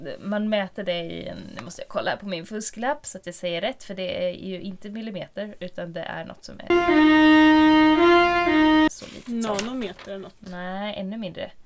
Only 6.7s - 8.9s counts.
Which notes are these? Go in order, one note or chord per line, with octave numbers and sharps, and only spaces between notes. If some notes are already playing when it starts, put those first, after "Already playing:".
Already playing: F4
D#4
F4
D#4